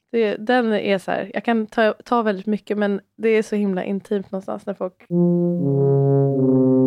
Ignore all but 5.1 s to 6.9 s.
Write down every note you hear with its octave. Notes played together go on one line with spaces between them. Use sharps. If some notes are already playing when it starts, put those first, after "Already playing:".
Already playing: F3
C#3
C3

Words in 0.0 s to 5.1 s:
Det, den är så här, jag kan ta, ta väldigt mycket, men det är så himla intimt någonstans när folk